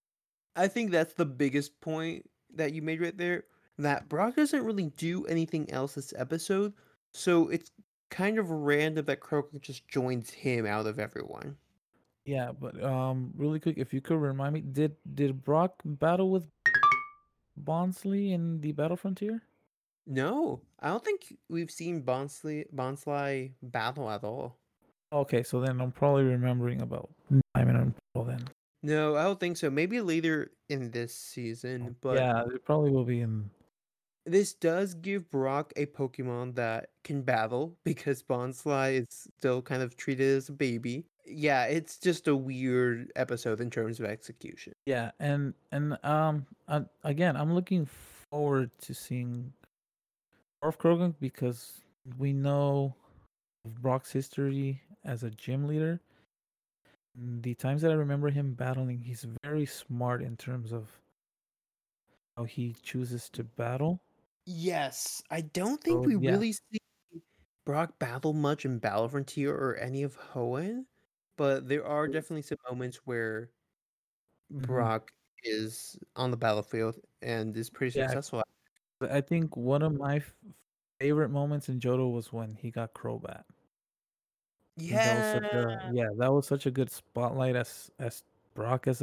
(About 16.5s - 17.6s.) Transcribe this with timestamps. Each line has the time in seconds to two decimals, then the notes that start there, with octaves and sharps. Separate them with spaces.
16.66 A#6
16.74 G#6
16.83 D6
16.92 C#7